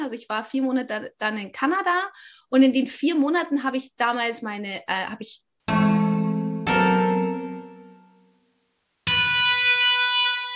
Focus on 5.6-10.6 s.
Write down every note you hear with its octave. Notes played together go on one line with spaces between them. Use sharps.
E3 G#3 A3 C4
F#3 B3 C4 A4 A#4
B4